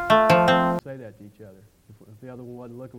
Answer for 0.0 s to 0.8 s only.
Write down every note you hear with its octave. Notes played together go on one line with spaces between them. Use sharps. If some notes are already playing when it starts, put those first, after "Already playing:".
Already playing: F4
A3
F3
C4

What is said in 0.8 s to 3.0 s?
say that to each other. If, if the other one wasn't looking,